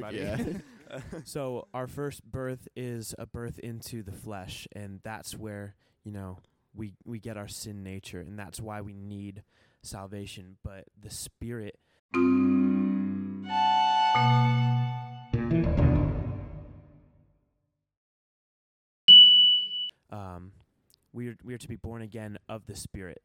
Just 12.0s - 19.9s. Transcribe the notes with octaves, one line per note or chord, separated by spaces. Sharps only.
G2 C4 F4 D#6
F#5 A5
B2 A#3
A#2
E3
D#1
F1 D#2 B2 D3
G1
F#7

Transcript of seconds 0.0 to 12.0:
everybody. Yeah. So our first birth is a birth into the flesh, and that's where you know we we get our sin nature, and that's why we need salvation. But the spirit,